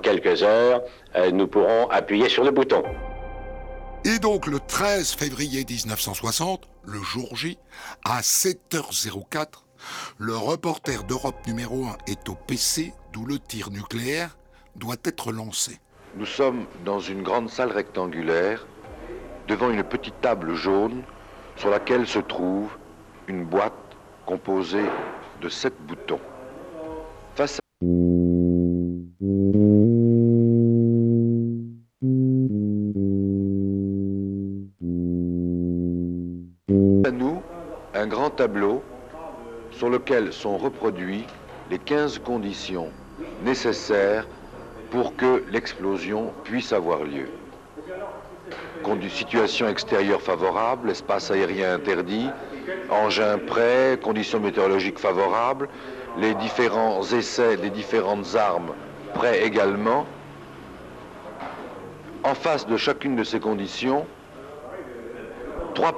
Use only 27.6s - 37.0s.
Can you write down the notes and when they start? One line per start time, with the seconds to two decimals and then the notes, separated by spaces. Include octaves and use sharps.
27.82 F2
29.21 G2
29.53 G#2
29.84 A#2
32.02 C3
32.49 G#2
32.95 G2
34.82 F2
36.69 G2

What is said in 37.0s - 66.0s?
à nous, un grand tableau sur lequel sont reproduits les 15 conditions nécessaires pour que l'explosion puisse avoir lieu. Situation extérieure favorable, espace aérien interdit, engin prêt, conditions météorologiques favorables, les différents essais des différentes armes prêts également. En face de chacune de ces conditions, trois